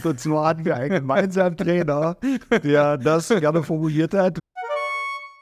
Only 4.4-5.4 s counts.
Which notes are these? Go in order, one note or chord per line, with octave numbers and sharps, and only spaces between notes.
F#5
A#4
D5
C#6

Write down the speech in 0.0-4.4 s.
Und zwar hatten wir einen gemeinsamen Trainer, der das gerne formuliert hat.